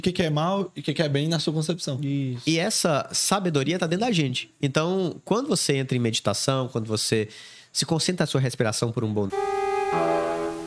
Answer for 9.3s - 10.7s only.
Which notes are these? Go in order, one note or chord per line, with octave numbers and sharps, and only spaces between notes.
G4 G#4
E2